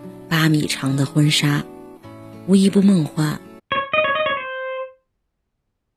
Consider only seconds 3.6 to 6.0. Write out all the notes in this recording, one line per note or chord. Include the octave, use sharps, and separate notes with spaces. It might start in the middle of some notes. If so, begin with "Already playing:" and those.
C#5
D#5
C#5
D#5
C#5
C5